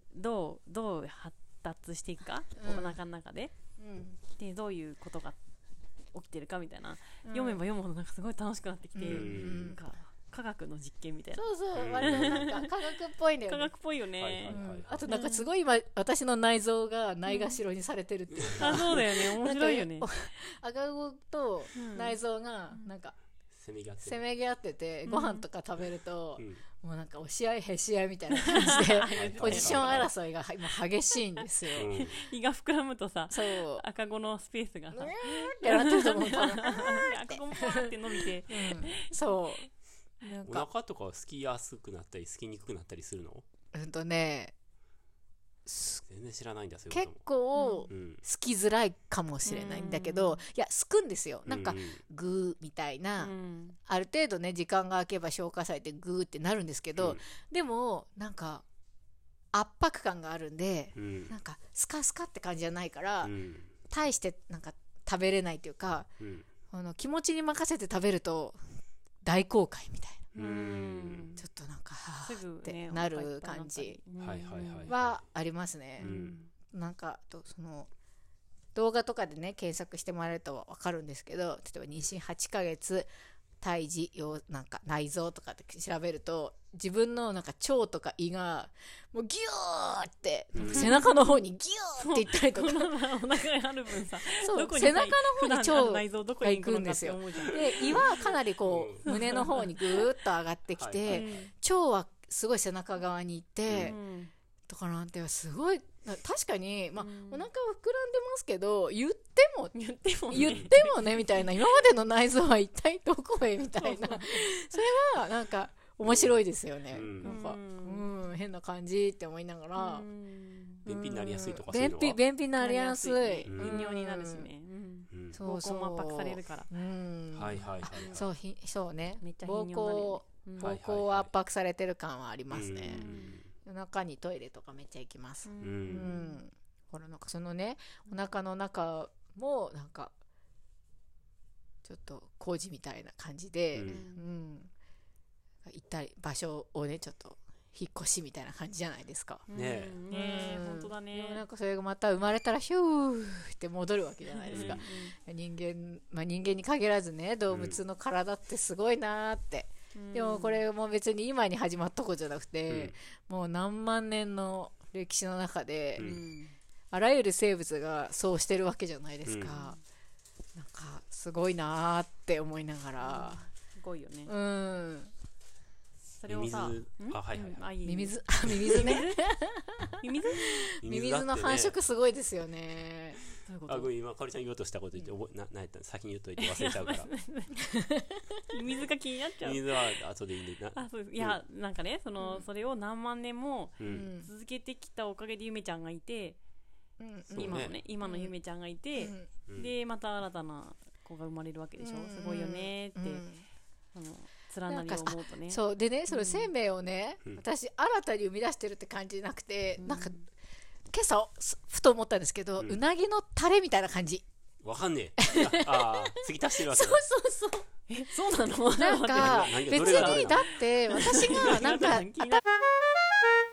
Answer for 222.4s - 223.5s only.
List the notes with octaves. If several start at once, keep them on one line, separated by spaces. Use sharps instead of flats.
G#4
C#5
D5
F5
G#5
A#4